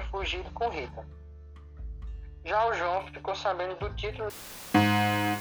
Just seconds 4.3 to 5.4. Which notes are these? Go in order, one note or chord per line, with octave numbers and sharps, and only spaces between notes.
G#2